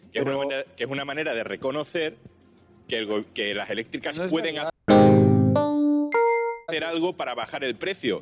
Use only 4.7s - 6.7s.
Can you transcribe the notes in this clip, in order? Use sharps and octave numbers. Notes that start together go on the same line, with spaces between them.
G#2 B2 D#3 G#3 C4 G4
D4
A#4 C7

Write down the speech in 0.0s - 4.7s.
Que, es Pero- una manera, que es una manera de reconocer que, el que las eléctricas No es pueden verdad.